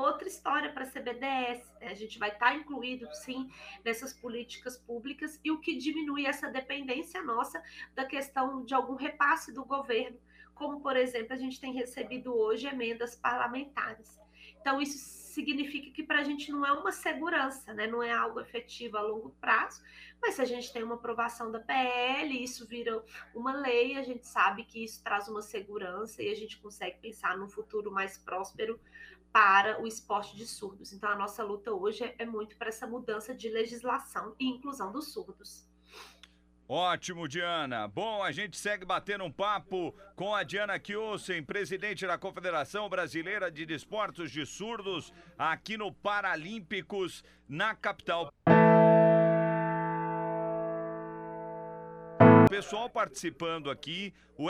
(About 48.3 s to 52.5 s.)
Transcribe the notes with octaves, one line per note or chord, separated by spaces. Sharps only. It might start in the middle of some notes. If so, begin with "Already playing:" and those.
E3 A3 E4
A2 E3 B3 E4 A4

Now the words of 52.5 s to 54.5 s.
Pessoal participando aqui, o